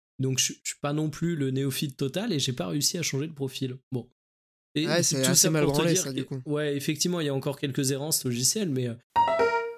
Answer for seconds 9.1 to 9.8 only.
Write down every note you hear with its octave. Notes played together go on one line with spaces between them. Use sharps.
A#5
E5
A#4